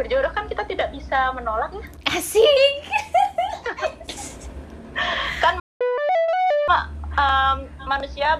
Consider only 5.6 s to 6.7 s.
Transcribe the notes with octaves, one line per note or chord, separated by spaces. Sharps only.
B4
D5
F#5
E5
E5
F#5
D5